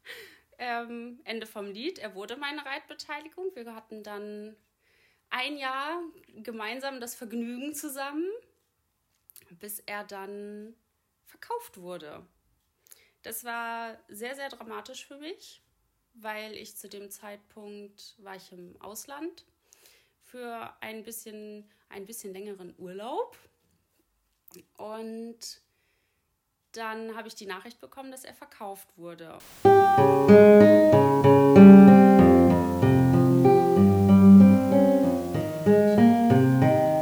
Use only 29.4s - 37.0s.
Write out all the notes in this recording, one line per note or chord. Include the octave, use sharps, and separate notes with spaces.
G4
C#3
G#3
D#4
C#3
C#3
G3
C4
F2
F2
C3
F3
G4
G2
G3
C4
C#4
F2
D#3
G#3
A#3
C3
D#3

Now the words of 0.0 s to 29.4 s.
Ähm, Ende vom Lied. Er wurde meine Reitbeteiligung. Wir hatten dann ein Jahr gemeinsam das Vergnügen zusammen, bis er dann verkauft wurde. Das war sehr, sehr dramatisch für mich, weil ich zu dem Zeitpunkt war ich im Ausland für ein bisschen, ein bisschen längeren Urlaub. Und dann habe ich die Nachricht bekommen, dass er verkauft wurde.